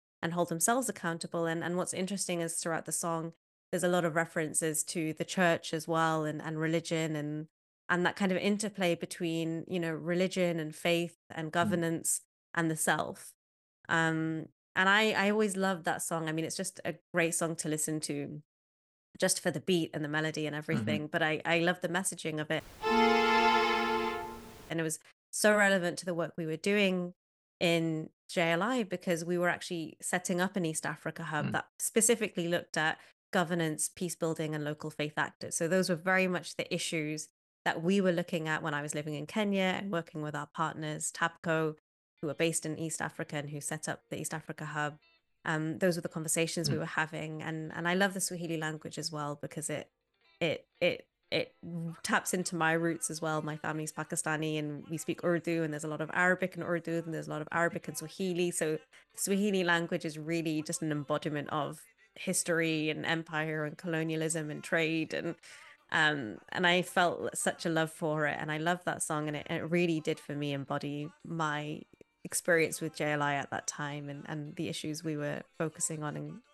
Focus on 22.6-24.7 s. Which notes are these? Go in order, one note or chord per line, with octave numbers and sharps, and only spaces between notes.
A#3 F4 G#4 A4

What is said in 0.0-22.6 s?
and hold themselves accountable. And and what's interesting is throughout the song, there's a lot of references to the church as well and, and religion and and that kind of interplay between, you know, religion and faith and mm. governance mm. and the self. Um, and I I always loved that song. I mean, it's just a great song to listen to just for the beat and the melody and everything. Mm-hmm. But I I love the messaging of it.